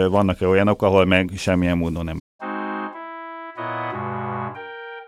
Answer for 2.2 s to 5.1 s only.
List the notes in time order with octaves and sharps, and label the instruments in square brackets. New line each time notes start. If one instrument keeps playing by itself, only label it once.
[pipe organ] G#3 C4 D#4 F#4 C5
E4
A#2 B3 E4 C#5 D#5 F#5
G2 B2 G#3 F#4
A#4 G5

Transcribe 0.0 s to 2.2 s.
vannak-e olyanok, ahol meg semmilyen módon nem